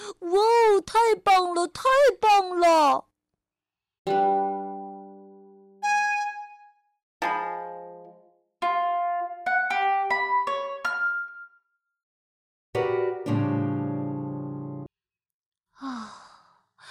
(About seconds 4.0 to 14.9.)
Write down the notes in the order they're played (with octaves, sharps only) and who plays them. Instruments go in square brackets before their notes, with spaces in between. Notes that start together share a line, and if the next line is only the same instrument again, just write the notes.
[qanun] G3 D4 B4
[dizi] G#5
[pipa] F3 G#3 B5
[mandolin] F4
F#5
G4
B5
C#5
F6
[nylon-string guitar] F#4 G4 A#4 B4 D5 F#5
A2 C#3 F3 G3 D4